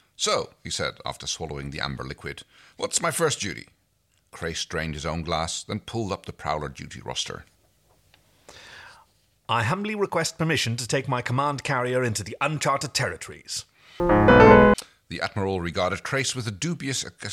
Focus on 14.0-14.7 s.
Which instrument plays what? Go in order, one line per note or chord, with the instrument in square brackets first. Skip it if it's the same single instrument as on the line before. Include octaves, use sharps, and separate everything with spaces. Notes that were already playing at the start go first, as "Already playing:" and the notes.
Already playing: [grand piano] F3
G#2
B1 B4
A4
G#3 B4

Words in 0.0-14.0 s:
So, he said, after swallowing the amber liquid, what's my first duty? Crace drained his own glass, then pulled up the Prowler duty roster. I humbly request permission to take my command carrier into the uncharted territories.